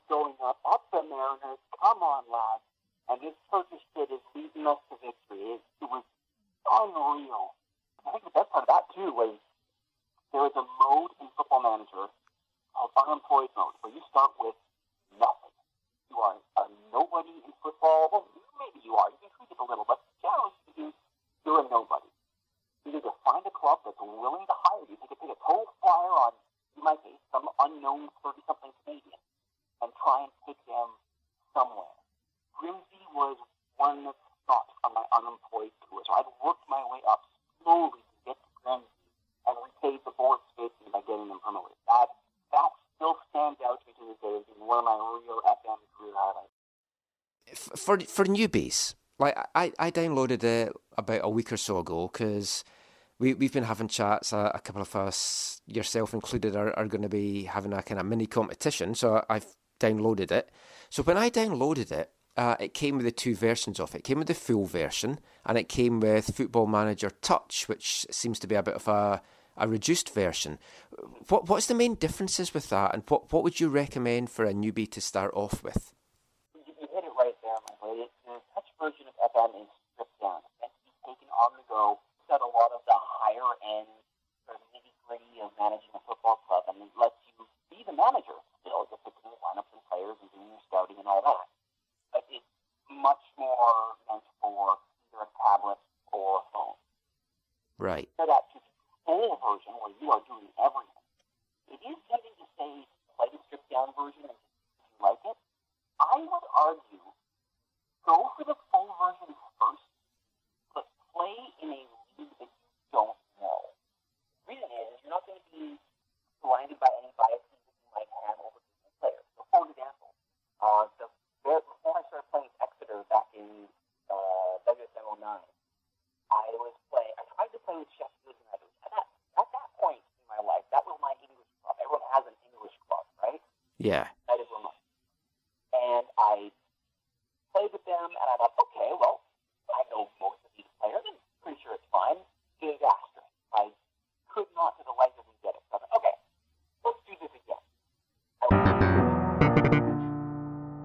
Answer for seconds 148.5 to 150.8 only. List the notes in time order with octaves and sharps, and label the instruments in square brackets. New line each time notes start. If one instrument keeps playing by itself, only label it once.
[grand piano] A#1 A#2 G3 [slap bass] G2
[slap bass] F#2
F#2
[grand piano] E1 E2 B2 F#3
[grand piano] A#1 A#2 A#3 D4 [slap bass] D3
[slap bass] D3
C#3
D3
[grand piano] D3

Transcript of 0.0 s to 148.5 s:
going up, up the Mariners, come on, lads. And this Turkish kid is leading us to victory. It, it was unreal. I think the best part of that, too, was there is a mode in Football Manager called Unemployed Mode, where you start with nothing. You are a nobody in football. Well, maybe you are. You can tweak it a little, but generally speaking, you're a nobody. You need to find a club that's willing to hire you. You can take a total flyer on, in my case, some unknown 30-something Canadian, and try and take them somewhere. Grimsby was stop on my unemployed tour. So I'd worked my way up slowly to get to Grimsby and repaid the board safety by getting them promoted. That that still stands out to me to this day as being one of my real FM career highlights. for for newbies, like I, I downloaded it about a week or so ago because we we've been having chats. A, a couple of us, yourself included, are, are going to be having a kind of mini competition. So I've downloaded it. So when I downloaded it, uh, it came with the two versions of it. It came with the full version, and it came with Football Manager Touch, which seems to be a bit of a a reduced version. What what's the main differences with that, and what what would you recommend for a newbie to start off with? You, you hit it right there, my boy. The touch version of FM is stripped down. It's taken on the go. It's got a lot of the higher end, sort of nitty gritty of managing a football club, and it lets you be the manager still, just picking your lineups and players and doing your scouting and all that. But it's much more meant for either a tablet or a phone. Right. Compare that the full version where you are doing everything. It is tempting to say play the stripped down version and if you like it. I would argue go for the full version first, but play in a league that you don't know. The reason is, you're not going to be blinded by any biases that you might have over different players. So, for example, uh, the, I started playing Exeter back in uh, WSM 09, I was playing. I tried to play with Sheffield United. At that, at that point in my life, that was my English club. Everyone has an English club, right? Yeah. United were mine. And I played with them, and I thought, okay, well, I know most of these players, and pretty sure it's fine. Disaster. I could not, to the life of me, get it. So I thought, okay, let's do this again. I